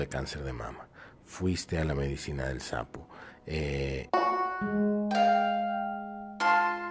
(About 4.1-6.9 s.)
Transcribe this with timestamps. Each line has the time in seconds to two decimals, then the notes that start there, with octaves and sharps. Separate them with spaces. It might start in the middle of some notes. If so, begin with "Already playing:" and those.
4.13 F#4
4.62 G#3
5.11 F5 G5
6.40 F4 A5 C6